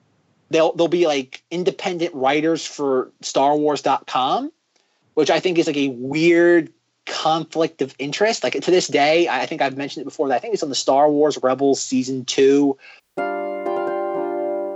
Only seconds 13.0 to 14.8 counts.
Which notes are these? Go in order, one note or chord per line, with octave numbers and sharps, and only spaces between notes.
G3 D4 F4 F5
G3 D4 F4 G5
F5
G5
G3 D4 F4